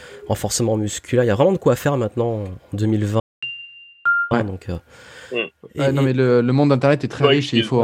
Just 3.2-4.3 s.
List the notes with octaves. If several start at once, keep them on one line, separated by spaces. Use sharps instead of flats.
F7
F6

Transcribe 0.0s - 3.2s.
renforcement musculaire, il y a vraiment de quoi faire maintenant en 2020.